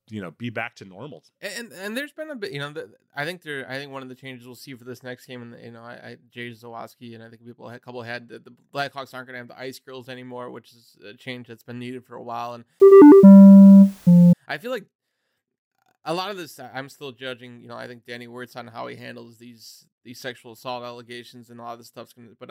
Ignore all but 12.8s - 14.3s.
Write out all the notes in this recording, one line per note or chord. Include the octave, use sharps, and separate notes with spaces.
G4
G4
D4
G4
G3
F3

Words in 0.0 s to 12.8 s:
you know be back to normal. And and there's been a bit, you know, the, I think there, I think one of the changes we'll see for this next game, and you know, I, I Jay Zawaski and I think people, a couple had the, the Blackhawks aren't going to have the ice girls anymore, which is a change that's been needed for a while, and